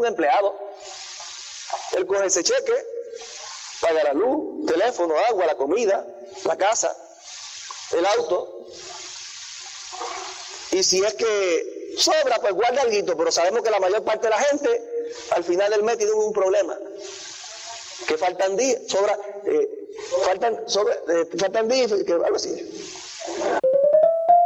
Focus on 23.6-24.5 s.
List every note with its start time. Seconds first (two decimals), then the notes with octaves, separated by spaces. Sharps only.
23.64 C5
23.73 C#5
23.84 D5
23.93 D#5
24.03 E5
24.29 F5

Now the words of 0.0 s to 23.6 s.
es un empleado. Él coge ese cheque, paga la luz, teléfono, agua, la comida, la casa, el auto. Y si es que sobra, pues guarda algo, pero sabemos que la mayor parte de la gente al final del mes tiene un problema. Que faltan días, sobra, eh, faltan, sobre, eh, faltan días, que algo así.